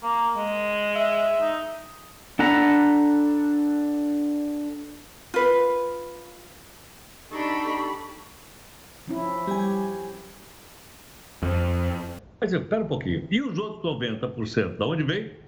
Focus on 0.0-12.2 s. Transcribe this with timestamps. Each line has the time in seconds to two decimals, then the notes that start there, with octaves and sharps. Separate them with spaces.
0.03 A#3
0.36 G#3
0.96 E5
1.40 D#4
2.39 D4 A4 F#5 A#5 B5
5.34 F4 B4
7.31 D4 D#4 G4 A4 B5 C#6
9.08 F3 C#4 E4
9.47 G3 G4 G#5
11.43 F2